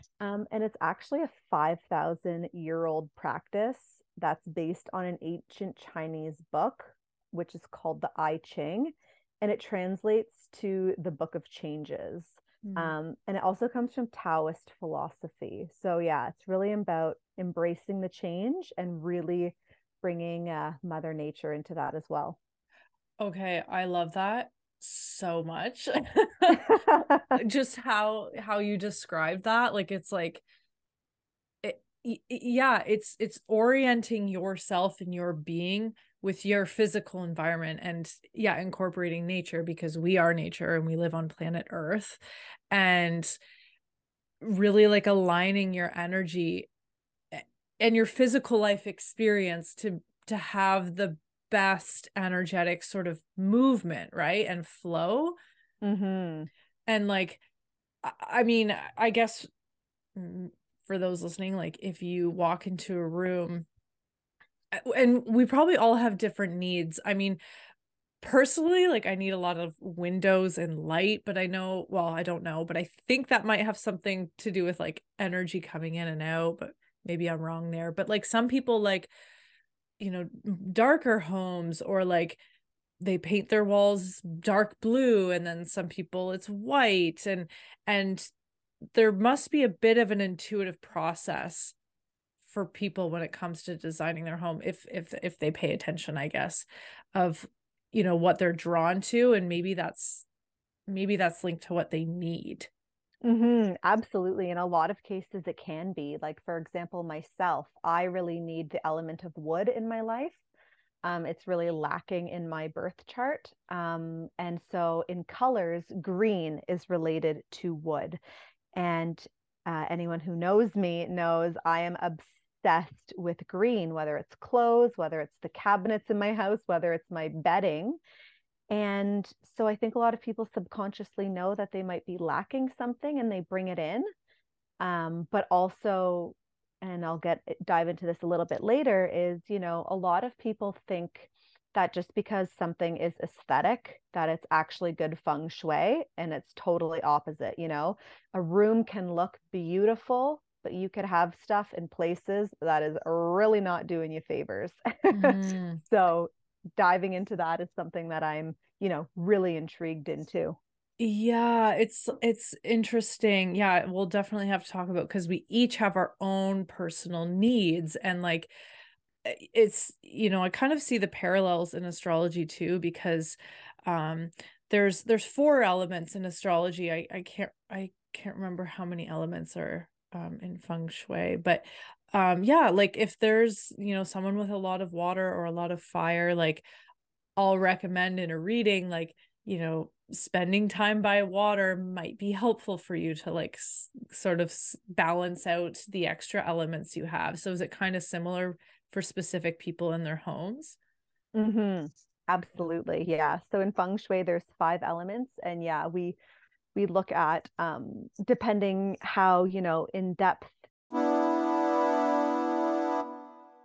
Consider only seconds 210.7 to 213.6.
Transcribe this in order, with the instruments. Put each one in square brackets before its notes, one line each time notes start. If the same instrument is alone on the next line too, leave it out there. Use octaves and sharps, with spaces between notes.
[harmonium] B3 D4 E4